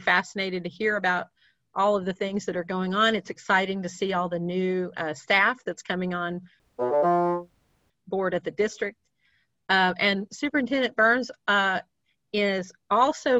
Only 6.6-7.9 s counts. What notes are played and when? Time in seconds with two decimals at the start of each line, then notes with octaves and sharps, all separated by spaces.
6.80 B2
6.91 D3
7.03 F3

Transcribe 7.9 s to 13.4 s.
board at the district. Uh, and Superintendent Burns uh, is also